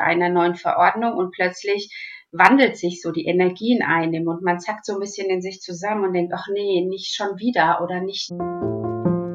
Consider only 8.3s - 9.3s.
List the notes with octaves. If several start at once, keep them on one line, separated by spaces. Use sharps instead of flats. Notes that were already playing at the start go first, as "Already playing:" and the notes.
Already playing: F3
F4
A2 E4 G4
F4
F3 F4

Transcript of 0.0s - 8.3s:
einer neuen Verordnung und plötzlich wandelt sich so die Energie in einem und man zackt so ein bisschen in sich zusammen und denkt, ach nee, nicht schon wieder oder nicht